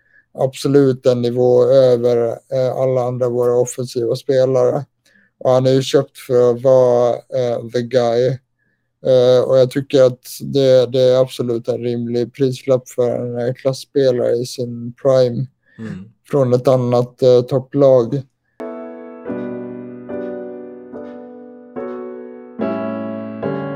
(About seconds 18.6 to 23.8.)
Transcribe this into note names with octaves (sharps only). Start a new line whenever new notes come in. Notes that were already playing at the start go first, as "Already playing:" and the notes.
Already playing: B3 E4 A4 C#5
B2 G3 D4 G4 B4
F#3 B3 D4 G4 D5
B3 D4 A4 D5
B3 F#4 A4 C#5
A2 G3 C#4 E4
D3 G3 C#4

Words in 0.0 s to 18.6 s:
absolut en nivå över alla andra våra offensiva spelare. Och han är ju köpt för att vara eh, the guy. Uh, och jag tycker att det, det, är absolut en rimlig prislapp för en klassspelare i sin prime mm. från ett annat uh, topplag.